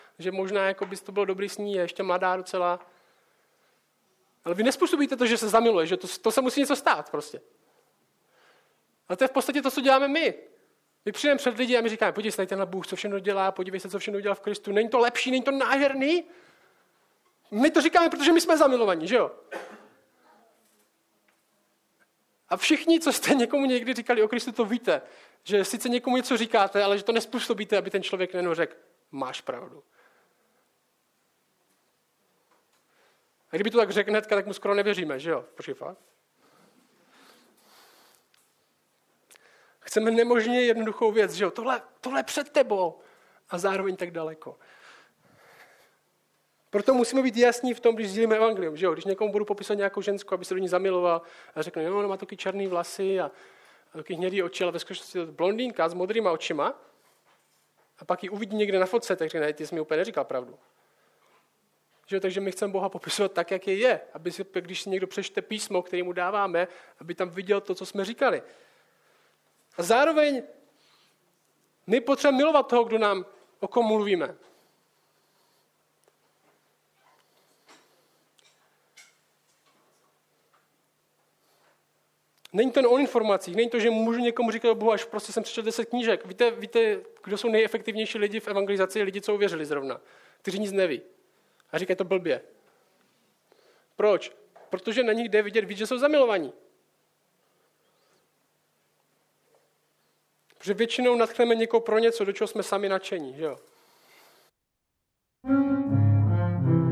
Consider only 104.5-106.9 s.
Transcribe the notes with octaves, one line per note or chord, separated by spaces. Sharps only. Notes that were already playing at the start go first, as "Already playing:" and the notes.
C4 C#4
G#2 C#3
F3
C3 E3